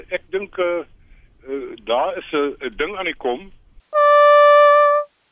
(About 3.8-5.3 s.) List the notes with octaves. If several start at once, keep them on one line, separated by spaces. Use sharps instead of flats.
D5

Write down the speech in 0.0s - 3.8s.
ek dink uh, uh daar is 'n ding aan die kom.